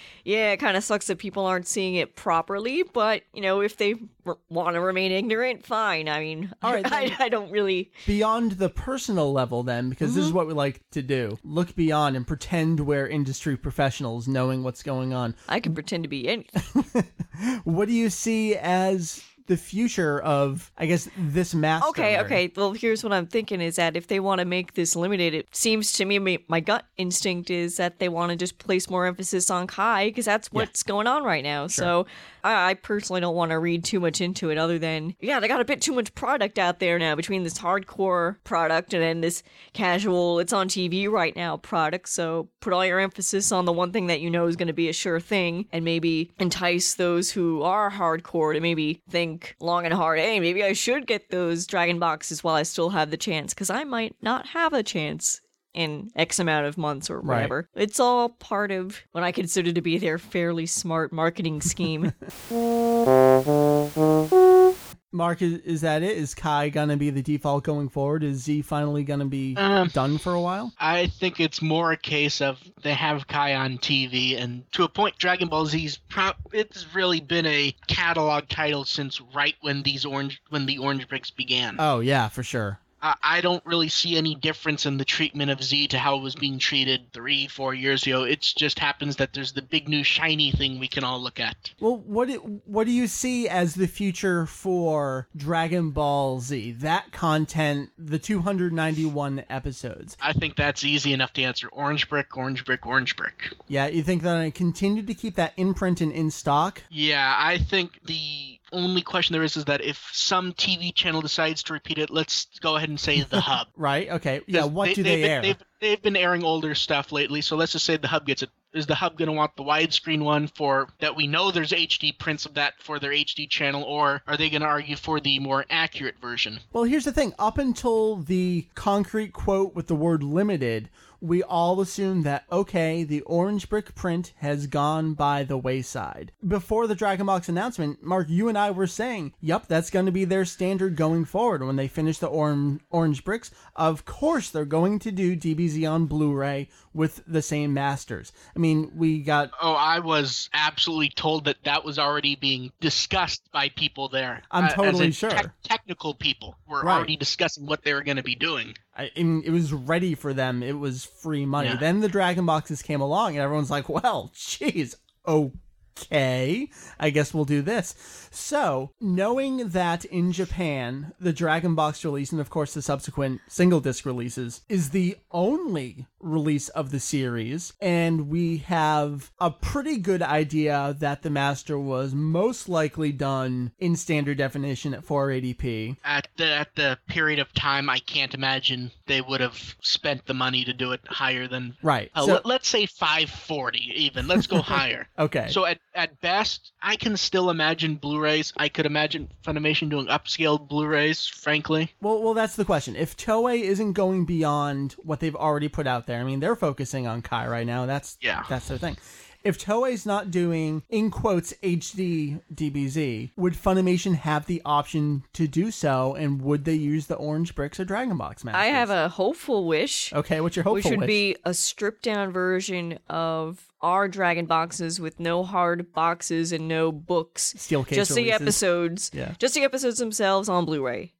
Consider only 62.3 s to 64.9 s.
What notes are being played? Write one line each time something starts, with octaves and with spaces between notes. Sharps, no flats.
A#3
C3
D3
D#3
F#4